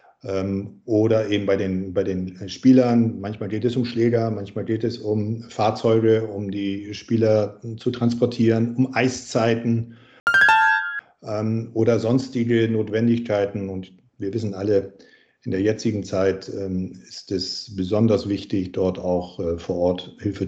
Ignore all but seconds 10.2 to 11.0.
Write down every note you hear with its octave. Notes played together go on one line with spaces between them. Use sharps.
F6
G6
G#6
A5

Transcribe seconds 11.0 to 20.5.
ähm, oder sonstige Notwendigkeiten. Und wir wissen alle, in der jetzigen Zeit ähm, ist es besonders wichtig, dort auch äh, vor Ort Hilfe